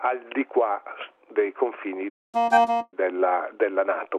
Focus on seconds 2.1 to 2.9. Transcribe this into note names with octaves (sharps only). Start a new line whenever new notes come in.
A#3
A#3 G5
A#3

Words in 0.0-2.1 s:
al di qua dei confini